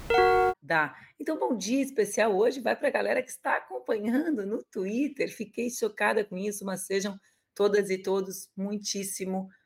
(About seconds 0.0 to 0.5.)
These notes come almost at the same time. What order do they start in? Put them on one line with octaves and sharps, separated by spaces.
A#4 F#5 F#4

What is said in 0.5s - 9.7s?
Então, bom dia especial hoje vai para a galera que está acompanhando no Twitter. Fiquei chocada com isso, mas sejam todas e todos muitíssimo